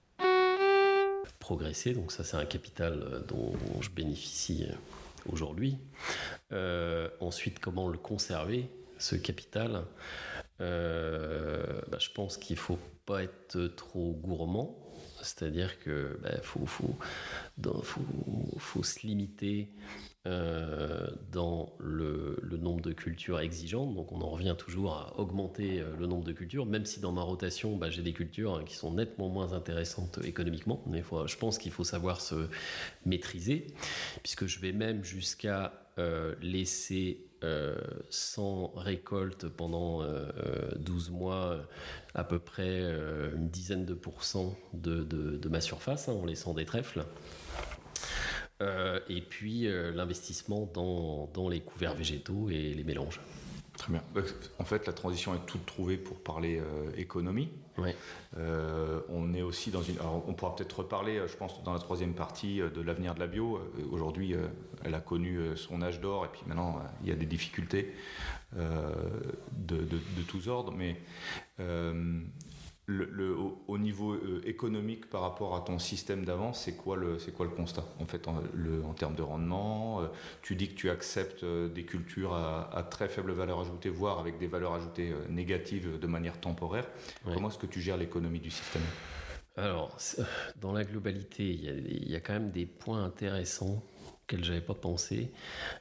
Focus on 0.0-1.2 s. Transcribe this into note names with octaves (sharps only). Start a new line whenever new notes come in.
F#4
G4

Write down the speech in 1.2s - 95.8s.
Donc ça, c'est un capital euh, dont, je bénéficie euh, aujourd'hui. Euh, ensuite, comment le conserver, ce capital? Bah, Je pense qu'il ne faut pas être trop gourmand. C'est-à-dire que bah, faut, faut, faut, se limiter euh, dans le, nombre de cultures exigeantes. Donc on en revient toujours à augmenter euh, le nombre de cultures, même si dans ma rotation, bah, j'ai des cultures hein, qui sont nettement moins intéressantes économiquement. Mais je pense qu'il faut savoir se maîtriser, puisque je vais même jusqu'à euh, laisser sans récolte pendant 12 mois à peu près une dizaine de pourcents de, ma surface hein, en laissant des trèfles. Euh, et puis euh, l'investissement dans, les couverts végétaux et les mélanges. Très bien. En fait, la transition est toute trouvée pour parler euh, économie. Ouais. on est aussi dans une. Alors, on pourra peut-être reparler, je pense, dans la troisième partie de l'avenir de la bio. Aujourd'hui, elle a connu son âge d'or et puis maintenant, il y a des difficultés de, de, de, tous ordres. Mais le, au, niveau euh, économique par rapport à ton système d'avant, c'est quoi le c'est quoi le constat en fait en, le, en termes de rendement euh, Tu dis que tu acceptes euh, des cultures à, très faible valeur ajoutée, voire avec des valeurs ajoutées négatives de manière temporaire. Comment est-ce que tu gères l'économie du système? Alors, dans la globalité, il y, a, quand même des points intéressants auxquels j'avais pas pensé.